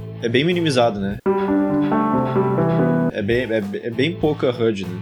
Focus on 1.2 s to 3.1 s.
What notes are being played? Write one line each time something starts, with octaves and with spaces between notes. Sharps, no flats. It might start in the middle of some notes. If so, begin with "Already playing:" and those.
G3
D4
D3
A3
C3
G3
E3
B3